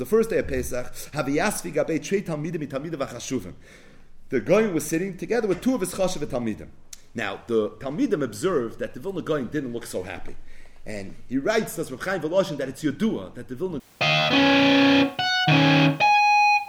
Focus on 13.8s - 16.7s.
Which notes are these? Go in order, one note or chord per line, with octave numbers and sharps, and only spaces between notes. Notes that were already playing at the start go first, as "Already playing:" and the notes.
D#5 F5
B3 C#4
F#5
D#3 C#4
G#5